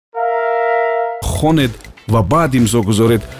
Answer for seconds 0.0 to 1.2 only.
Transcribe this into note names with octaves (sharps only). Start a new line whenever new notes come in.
A#4 E5 F5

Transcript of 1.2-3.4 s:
хонед ва баъд имзо гузоред